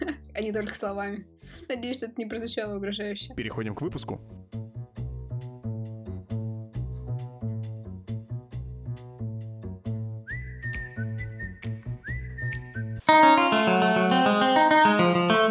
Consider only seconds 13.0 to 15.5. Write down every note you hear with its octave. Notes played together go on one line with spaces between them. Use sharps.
D#4
C#4
F4
A3
F#3
A3
F#3
C4
G#3
C4
D#4
D#4
G#3
F3
F3
A3